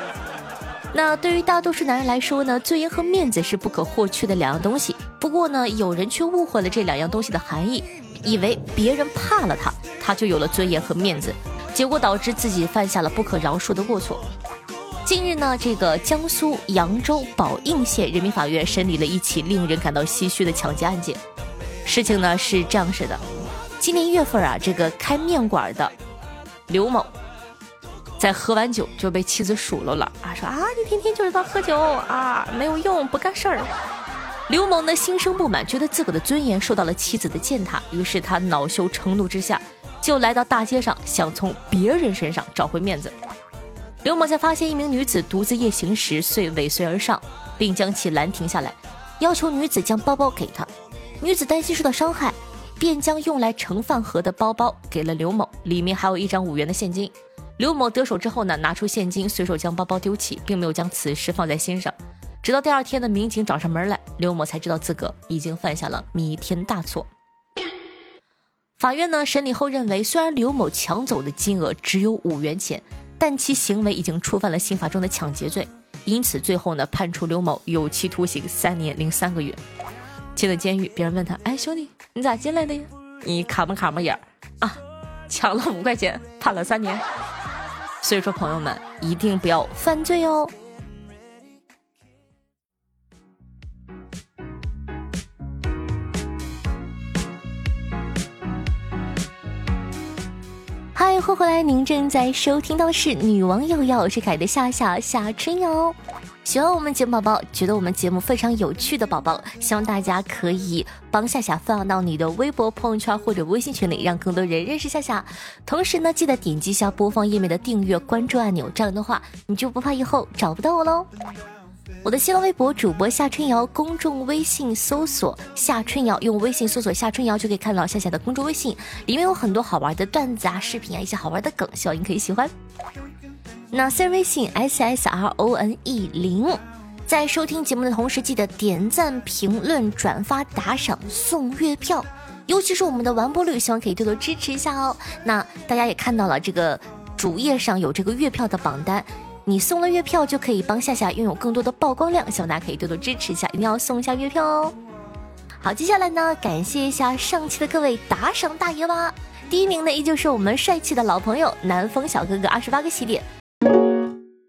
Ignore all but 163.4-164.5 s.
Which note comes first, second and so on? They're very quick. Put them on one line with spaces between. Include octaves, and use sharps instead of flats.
A#3 C#5 G#4 F#4